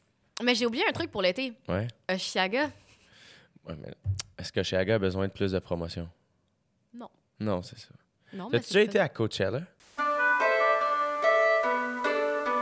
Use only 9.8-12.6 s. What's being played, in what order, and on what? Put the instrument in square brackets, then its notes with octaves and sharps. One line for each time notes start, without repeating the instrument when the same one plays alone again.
[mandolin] D4 [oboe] D5
[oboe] B4
[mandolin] A4 E5 [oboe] C5
[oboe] D5
[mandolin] D4 [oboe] D5
[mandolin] A4 E5
B3
D4 A4 D5
[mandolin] B3 [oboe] D5